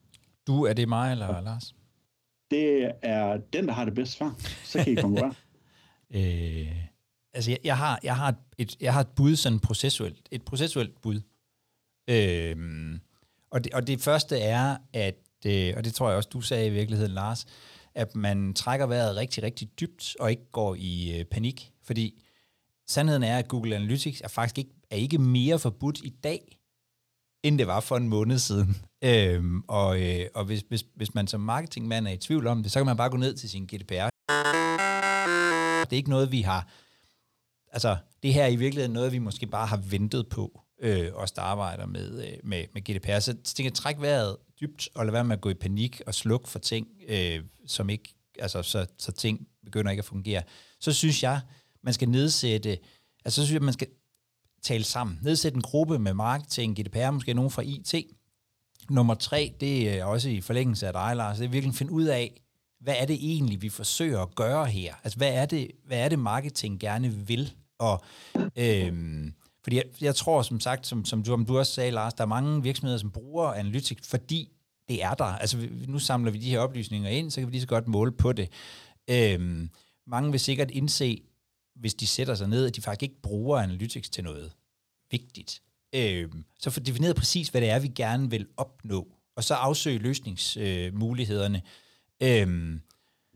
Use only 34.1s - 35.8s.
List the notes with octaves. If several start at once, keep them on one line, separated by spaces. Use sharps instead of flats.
D3
D3
E3
G3
G3
F3
E3